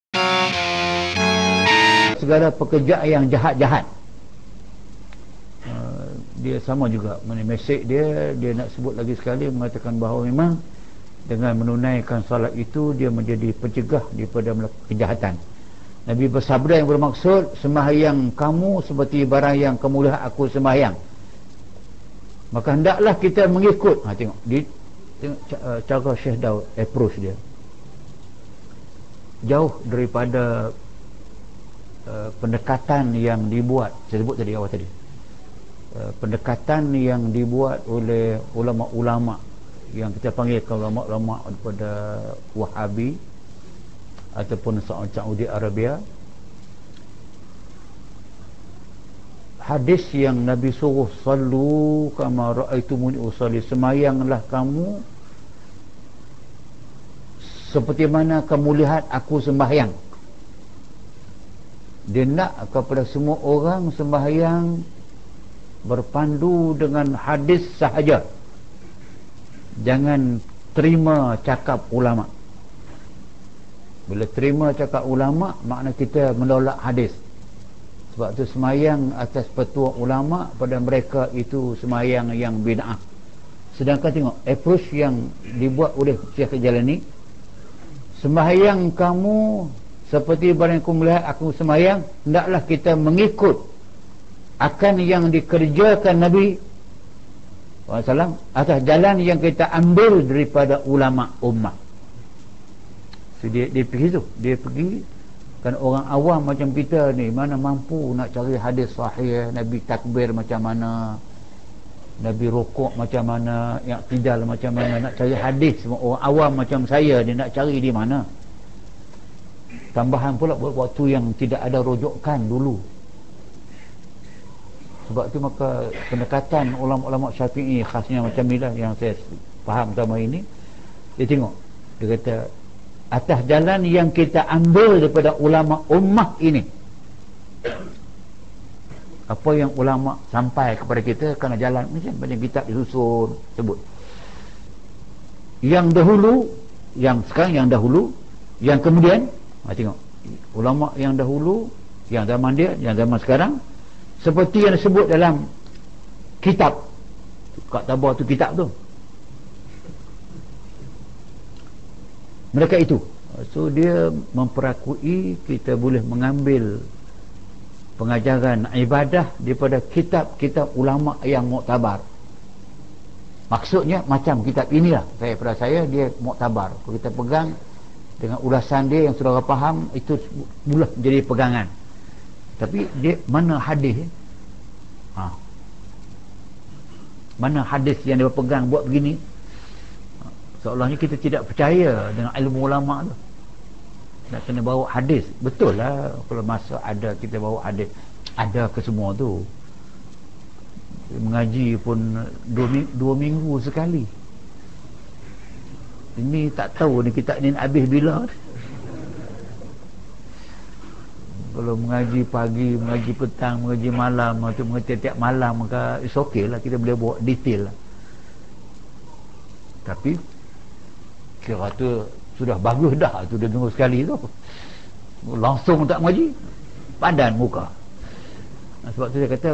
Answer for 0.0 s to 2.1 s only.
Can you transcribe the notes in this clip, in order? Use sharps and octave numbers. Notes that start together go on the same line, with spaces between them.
C2 F#3 F5
F2 F3
F#2 A3 G#5
G3 D#4 E4 A4 A#5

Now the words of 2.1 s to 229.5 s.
segala pekerjaan yang jahat-jahat. Uh, dia sama juga mesej dia dia nak sebut lagi sekali mengatakan bahawa memang dengan menunaikan salat itu dia menjadi pencegah daripada melakukan kejahatan Nabi bersabda yang bermaksud sembahyang kamu seperti barang yang kamu lihat aku sembahyang. Maka hendaklah kita mengikut. Ha, tengok di, tengok uh, cara Syekh Daud approach dia. Jauh daripada uh, pendekatan yang dibuat saya sebut tadi awal tadi. Uh, pendekatan yang dibuat oleh ulama-ulama yang kita panggil ulama-ulama daripada Wahabi ataupun Saudi Arabia hadis yang Nabi suruh sallu kama raaitumuni usalli semayanglah kamu seperti mana kamu lihat aku sembahyang. Dia nak kepada semua orang sembahyang berpandu dengan hadis sahaja. Jangan terima cakap ulama bila terima cakap ulama makna kita menolak hadis. Sebab tu semayang atas petua ulama pada mereka itu semayang yang bid'ah. Sedangkan tengok approach yang dibuat oleh Syekh Jalani semayang kamu seperti barang aku melihat aku semayang hendaklah kita mengikut akan yang dikerjakan Nabi SAW atas jalan yang kita ambil daripada ulama ummah so, dia, dia pergi tu dia pergi kan orang awam macam kita ni mana mampu nak cari hadis sahih Nabi takbir macam mana Nabi rokok macam mana yang tidak macam mana nak cari hadis. Orang awam macam saya ni nak cari di mana. Tambahan pula buat waktu yang tidak ada rojokan dulu. Sebab tu maka pendekatan ulama-ulama syafi'i khasnya macam ni lah yang saya faham sama ini. Dia tengok dia kata atas jalan yang kita ambil daripada ulama ummah ini. Apa yang ulama sampai kepada kita kerana jalan. Macam banyak kitab disusun sebut. Yang dahulu yang sekarang yang dahulu yang kemudian ha, tengok. Ulama yang dahulu yang zaman dia yang zaman sekarang seperti yang disebut dalam kitab. Kat tabah tu kitab tu mereka itu. So dia memperakui kita boleh mengambil pengajaran ibadah daripada kitab-kitab ulama yang muktabar. Maksudnya macam kitab inilah. Saya pada saya dia muktabar. Kalau kita pegang dengan ulasan dia yang saudara faham itu boleh jadi pegangan. Tapi dia mana hadis ha. mana hadis yang dia pegang buat begini seolahnya kita tidak percaya dengan ilmu ulama tu. Nak kena bawa hadis. Betul lah kalau masa ada kita bawa hadis. Ada ke semua tu. Mengaji pun dua, dua minggu sekali. Ini tak tahu ni kita ni habis bila kalau mengaji pagi, mengaji petang, mengaji malam atau mengaji tiap malam maka it's okay lah. Kita boleh buat detail lah. Tapi kira tu sudah bagus dah tu dia tunggu sekali tu. Langsung tak mengaji badan muka. Sebab tu saya kata